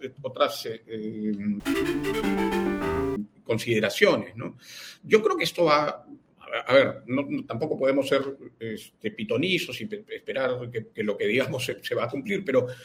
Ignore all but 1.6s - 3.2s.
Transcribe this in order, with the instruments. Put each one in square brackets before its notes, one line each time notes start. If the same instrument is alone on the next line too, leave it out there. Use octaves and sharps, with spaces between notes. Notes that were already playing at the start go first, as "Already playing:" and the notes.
[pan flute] C#4 [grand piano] E4
[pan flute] G4
[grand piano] D3
[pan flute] F4
[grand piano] D3
[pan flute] G4
[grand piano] A3
[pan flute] A4
[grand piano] G3 [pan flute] D4
[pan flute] E4 [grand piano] A4
[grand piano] G3 [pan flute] F4
[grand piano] D4
[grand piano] E2 [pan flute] G4
[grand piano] C#3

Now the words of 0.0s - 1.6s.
otras eh,